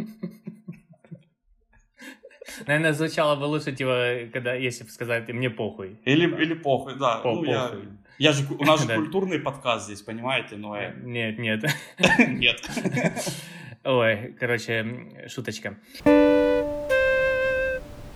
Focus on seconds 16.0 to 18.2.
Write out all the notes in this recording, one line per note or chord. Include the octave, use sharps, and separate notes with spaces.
D4 B4
C5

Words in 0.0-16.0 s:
Наверное, звучало бы лучше, типа, когда, если бы сказать, мне похуй. Или, или похуй, да. По, ну, похуй. Я, я же, у нас же культурный подкаст здесь, понимаете? Но. Нет, нет. Нет. Ой, короче, шуточка.